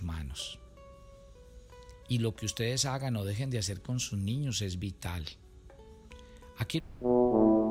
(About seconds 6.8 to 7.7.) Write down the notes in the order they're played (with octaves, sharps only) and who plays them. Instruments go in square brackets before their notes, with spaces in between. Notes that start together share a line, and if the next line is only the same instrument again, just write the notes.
[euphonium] B2
A2